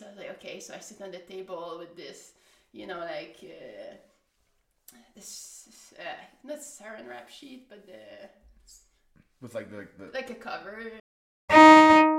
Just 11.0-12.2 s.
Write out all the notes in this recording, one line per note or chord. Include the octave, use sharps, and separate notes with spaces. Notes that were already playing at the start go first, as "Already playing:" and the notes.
D#4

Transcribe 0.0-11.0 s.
So I was like, okay, so I sit on the table with this, you know, like uh, this uh, not saran wrap sheet, but the With like the, the like a cover.